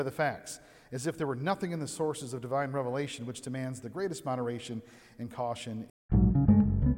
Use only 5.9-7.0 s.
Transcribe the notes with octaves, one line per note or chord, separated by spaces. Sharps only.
A#1 G#2 F3 F#3
C#3
G2 G#3 A3
F#1
C#2 B3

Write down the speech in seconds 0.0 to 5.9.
by the facts, as if there were nothing in the sources of divine revelation which demands the greatest moderation and caution